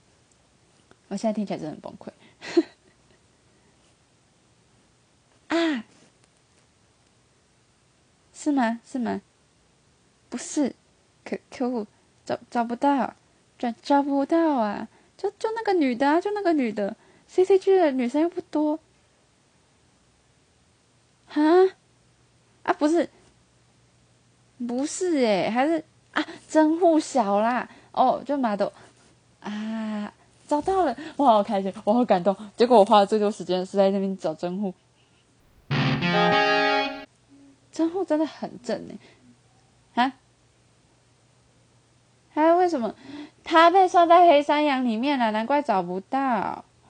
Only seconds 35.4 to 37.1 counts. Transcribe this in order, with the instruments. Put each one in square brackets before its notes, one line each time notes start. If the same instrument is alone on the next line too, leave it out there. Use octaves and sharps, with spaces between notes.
[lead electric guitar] D2 C3
F3
[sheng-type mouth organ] G#4 D#5 G5
[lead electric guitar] C#4